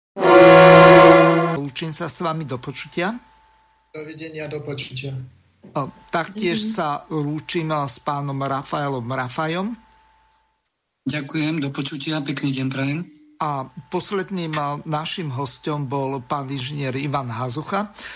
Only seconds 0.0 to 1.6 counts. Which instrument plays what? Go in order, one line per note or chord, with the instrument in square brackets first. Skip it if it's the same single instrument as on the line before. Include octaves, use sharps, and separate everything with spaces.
[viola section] E3 F4 [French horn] F#3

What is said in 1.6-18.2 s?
Lučin sa s vami do počutia. Dovidenia, do počutia. Taktiež mm-hmm. sa lúčim s pánom Rafaelom Rafajom. Ďakujem, do počutia, pekný deň prajem. A posledným našim hostom bol pán inžinier Ivan Hazucha.